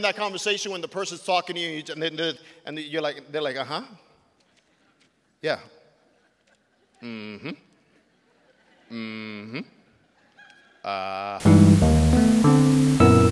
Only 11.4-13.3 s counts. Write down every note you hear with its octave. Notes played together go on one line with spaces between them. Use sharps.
G2 E3 G3 G#3 D#4 E4
D#2
A3 B3
D3 C4
F#2 A#2 B3 E4 A#4 E6